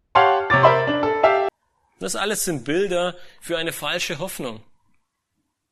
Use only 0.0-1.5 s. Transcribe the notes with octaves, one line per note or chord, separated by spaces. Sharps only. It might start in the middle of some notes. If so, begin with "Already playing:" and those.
G4 C#5 F5 F#5 A5 C6
C3 C#5 D6 A6
A#4 C5 E5 B5 C6
D4
A4
G4 E5 F5 A5